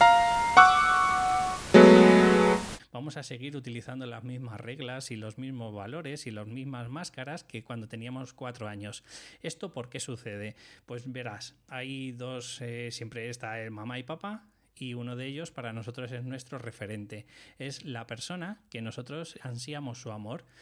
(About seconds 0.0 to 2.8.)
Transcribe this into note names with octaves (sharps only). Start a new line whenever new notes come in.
F5 A#5
F#5 C#6 D6 E6 F#6
F#3 G#3 A3 B3